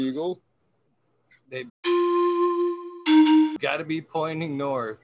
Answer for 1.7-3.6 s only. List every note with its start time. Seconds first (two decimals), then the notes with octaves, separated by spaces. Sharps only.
1.85 F4
3.06 D#4
3.26 D#4